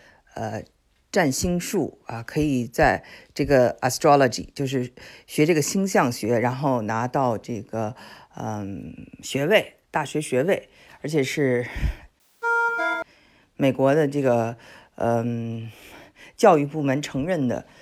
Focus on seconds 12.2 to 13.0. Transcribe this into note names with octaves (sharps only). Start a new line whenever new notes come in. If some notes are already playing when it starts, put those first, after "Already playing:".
A#4
E4 F5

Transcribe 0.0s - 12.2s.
呃占星术啊，可以在 这个 astrology 就是 学这个星象学，然后拿到这个嗯学位，大学学位，而且是